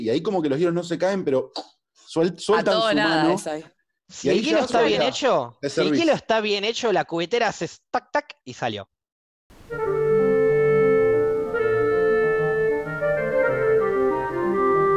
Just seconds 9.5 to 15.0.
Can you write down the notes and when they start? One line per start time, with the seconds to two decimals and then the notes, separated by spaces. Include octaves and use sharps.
9.70 D3 A#4
9.78 A4
9.86 D3 G4
9.92 A4
10.02 G3
10.18 C4
10.33 D3
10.49 D3
10.64 G3
10.81 C4
10.96 A#2
11.12 D4
11.27 F3
11.43 A#3
11.52 A#4
11.59 A#2 A4
11.75 D4
11.90 F3
12.06 A#3
12.21 D#3
12.37 D#3
12.53 A3
12.69 D4
12.84 D#3 A#4
13.00 D#3 D5
13.15 A3 C5
13.31 D4 C5
13.42 A#4
13.48 C3 A4
13.63 C3
13.78 G3 G4
13.95 C4
14.10 C3 D#4
14.26 C3 F4
14.42 G3
14.52 G4
14.57 C4
14.72 D#3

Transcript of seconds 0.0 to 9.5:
Y ahí como que los hielos no se caen, pero suel- sueltan su nada mano. Si el hielo ya está bien hecho, si el hielo está bien hecho, la cubetera hace tac tac y salió.